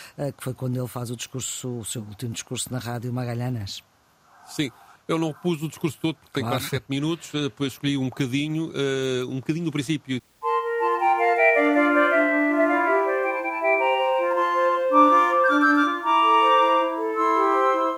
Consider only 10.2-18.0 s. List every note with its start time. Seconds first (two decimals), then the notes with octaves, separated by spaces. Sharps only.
10.43 A#4 A5 C6
10.62 A#4
10.80 F4 A5 C6
10.92 A5
10.99 F4 G5 A#5
11.18 A#4 F5 A5
11.36 A#4 E5 G5
11.55 D4 D5 F5
11.74 F4 D5 F5
11.93 C5 D5
12.11 D4 E5
12.30 D4
12.49 F4
12.57 E5
12.68 E4 D5 F5
12.86 G4 E5
13.04 C5 D5
13.23 E4 G5
13.33 A5
13.42 E4 G5
13.52 A5
13.61 G4 E5 G5
13.79 C5 G5 A#5
13.98 C5
14.17 F4
14.31 A#5
14.35 F4 A5 C6
14.54 C5
14.73 C5
14.92 D4 A#5 D6
15.10 F4
15.29 C5
15.44 G6
15.47 D4 D6 F6
15.61 D4 E6 G6
15.75 D6 F6
15.85 F4
16.03 E4 A#5 D6
16.22 A4
16.41 C5
16.60 E4
16.78 E4
16.97 A4
17.15 E4 C6 E6
17.35 G4
17.53 C5
17.72 E4